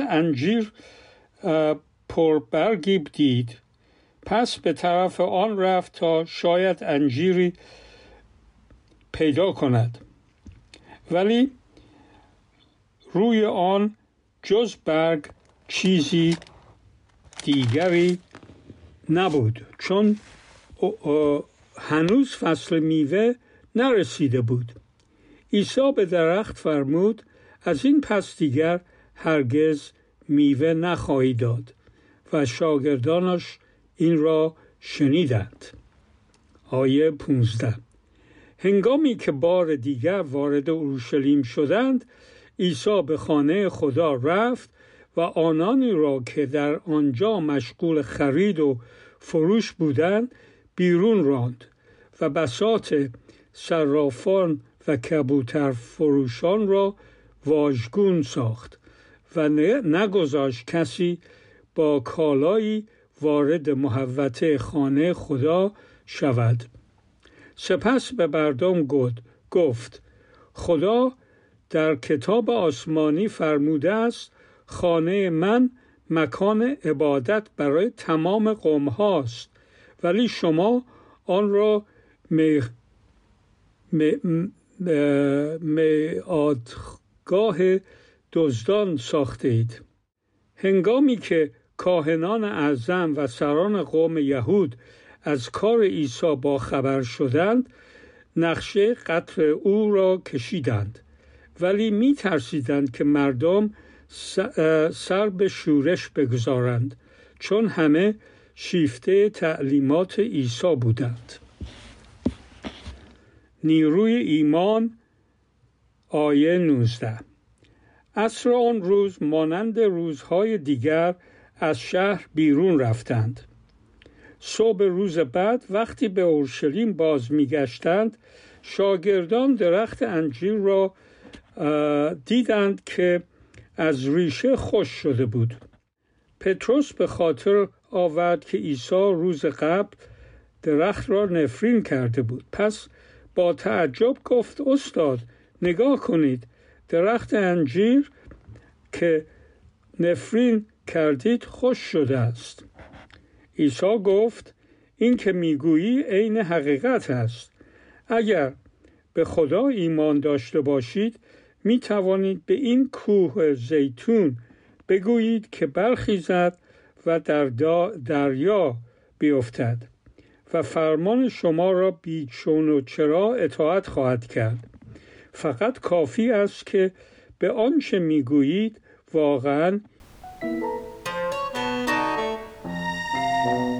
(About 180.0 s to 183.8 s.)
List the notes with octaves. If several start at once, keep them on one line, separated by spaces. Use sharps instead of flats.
F#5
A#3 B3 E4 E5 B6
A4 B4 A5 A#5
F3 C5
C#5
B2 B3 A5
D3 D#4 F#4 A5
A3
F2 A#5 A#6
C3 F5 C7
B2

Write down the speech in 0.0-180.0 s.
انجیر پربرگی دید. پس به طرف آن رفت تا شاید انجیری پیدا کند. ولی روی آن جز برگ چیزی دیگری نبود. چون هنوز فصل میوه نرسیده بود. عیسی به درخت فرمود از این پس دیگر هرگز میوه نخواهی داد و شاگردانش این را شنیدند. آیه 15 هنگامی که بار دیگر وارد اورشلیم شدند عیسی به خانه خدا رفت و آنانی را که در آنجا مشغول خرید و فروش بودند بیرون راند و بسات صرافان و کبوتر فروشان را واژگون ساخت و نگذاشت کسی با کالایی وارد محوته خانه خدا شود. سپس به مردم گفت خدا در کتاب آسمانی فرموده است خانه من مکان عبادت برای تمام قوم هاست ولی شما آن را میادگاه دزدان ساخته اید هنگامی که کاهنان اعظم و سران قوم یهود از کار عیسی با خبر شدند نقشه قتل او را کشیدند. ولی می ترسیدند که مردم سر به شورش بگذارند چون همه شیفته تعلیمات عیسی بودند. نیروی ایمان آیه 19 اصر آن روز مانند روزهای دیگر از شهر بیرون رفتند. صبح روز بعد وقتی به اورشلیم باز میگشتند شاگردان درخت انجیر را دیدند که از ریشه خوش شده بود. پتروس به خاطر آورد که عیسی روز قبل درخت را نفرین کرده بود. پس با تعجب گفت استاد نگاه کنید درخت انجیر که نفرین کردید خوش شده است. عیسی گفت این که می‌گویی عین حقیقت است. اگر به خدا ایمان داشته باشید می توانید به این کوه زیتون بگویید که برخیزد و در دریا بیفتد و فرمان شما را بیچون و چرا اطاعت خواهد کرد. فقط کافی است که به آنچه می‌گویید واقعا